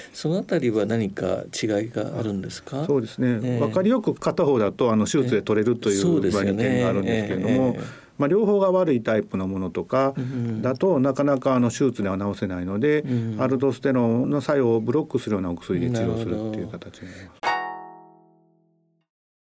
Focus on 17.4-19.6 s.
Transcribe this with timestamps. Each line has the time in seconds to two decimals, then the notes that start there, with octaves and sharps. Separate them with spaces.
17.43 E3 G#3 F#4 A#5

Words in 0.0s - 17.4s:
そのあたりは何か違いがあるんですか？そうですね、えー、分かりよく片方だとあの手術で取れるという場合に点があるんですけれども、えーえ。ーまあ、両方が悪いタイプのものとかだとなかなかあの手術では治せないので、うん、アルドステロンの作用をブロックするようなお薬で治療するっていう形になります。